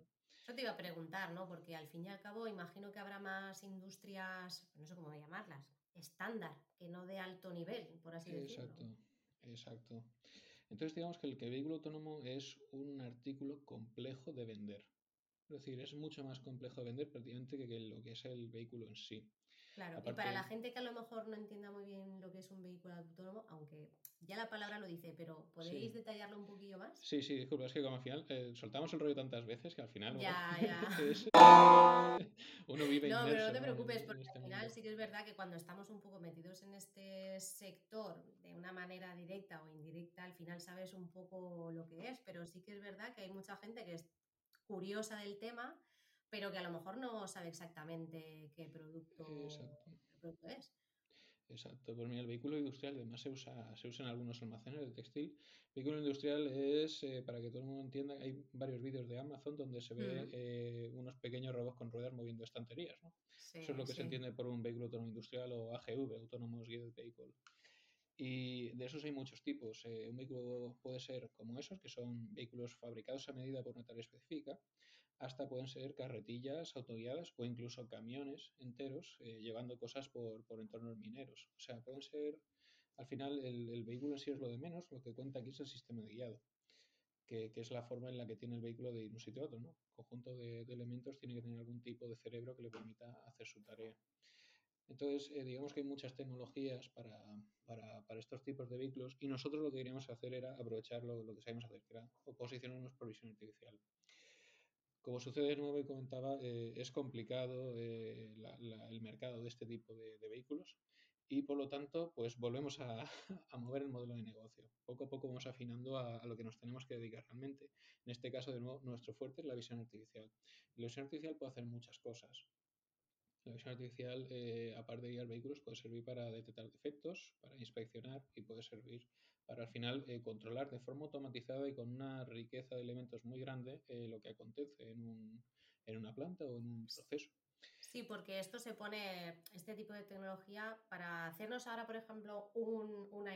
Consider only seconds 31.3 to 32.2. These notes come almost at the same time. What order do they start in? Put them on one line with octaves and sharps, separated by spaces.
E3 B3 F3